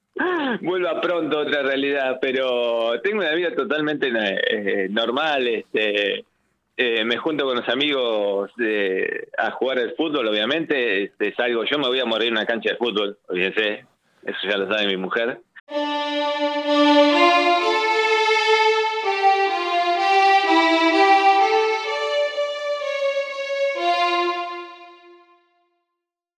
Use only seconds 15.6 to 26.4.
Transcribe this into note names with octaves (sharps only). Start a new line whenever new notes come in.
D4
D4
F4
A4
G4
F4
G4
E4
G4
A4
D5
D5
C#5
C#5
F4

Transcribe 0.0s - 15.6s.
vuelva pronto otra realidad, pero tengo una vida totalmente eh, normal, este eh, me junto con los amigos a jugar al fútbol, obviamente, este, salgo, yo me voy a morir en una cancha de fútbol, fíjense, eso ya lo sabe mi mujer.